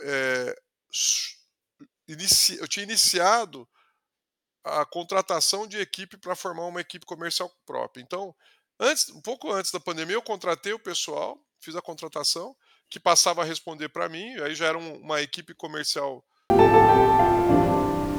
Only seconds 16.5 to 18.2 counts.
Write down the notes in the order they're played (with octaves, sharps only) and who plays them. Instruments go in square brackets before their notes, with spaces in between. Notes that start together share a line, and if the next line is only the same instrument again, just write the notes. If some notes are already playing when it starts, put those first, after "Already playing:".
Already playing: [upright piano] A2 F3 B3 F4 G4 F5 G5
A4 A5
A4 A5
G4 G5
F4 F5
G2 E3 G3 C4 D4 D5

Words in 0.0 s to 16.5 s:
É, eu tinha iniciado a contratação de equipe para formar uma equipe comercial própria. Então, antes, um pouco antes da pandemia, eu contratei o pessoal, fiz a contratação que passava a responder para mim, aí já era uma equipe comercial